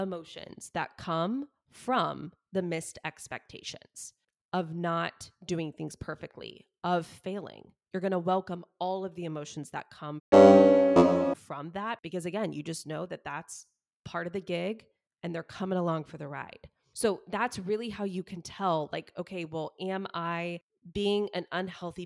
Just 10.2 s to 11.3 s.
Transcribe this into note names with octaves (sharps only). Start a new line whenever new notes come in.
G2 C#4
F2